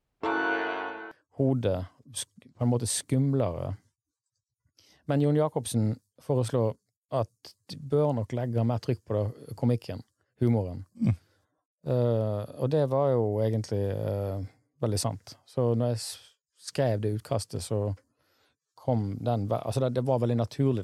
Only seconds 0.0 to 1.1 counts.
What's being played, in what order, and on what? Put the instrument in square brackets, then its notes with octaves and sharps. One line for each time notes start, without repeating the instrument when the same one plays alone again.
[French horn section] F#2 [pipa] E3 A3 A#3 [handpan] E4 A4 [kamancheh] F5 F#6